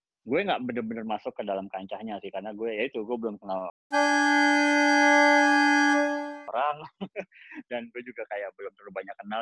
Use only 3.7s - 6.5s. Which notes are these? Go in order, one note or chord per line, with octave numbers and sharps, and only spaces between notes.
D4 G#5 G6